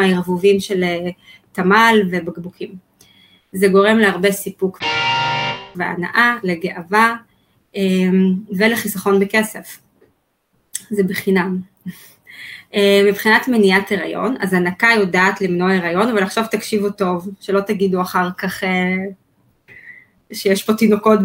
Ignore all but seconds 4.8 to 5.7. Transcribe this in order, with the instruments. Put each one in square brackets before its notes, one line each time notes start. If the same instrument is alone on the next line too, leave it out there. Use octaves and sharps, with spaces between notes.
[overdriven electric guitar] G3 A#4